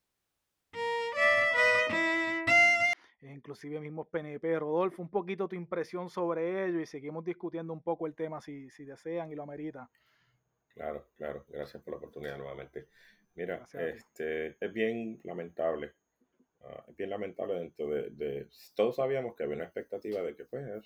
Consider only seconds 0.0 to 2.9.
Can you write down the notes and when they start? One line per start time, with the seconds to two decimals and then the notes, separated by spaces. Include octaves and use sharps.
0.76 A#4
1.15 D5 E5
1.54 B4 D#5
1.90 E4
2.47 F5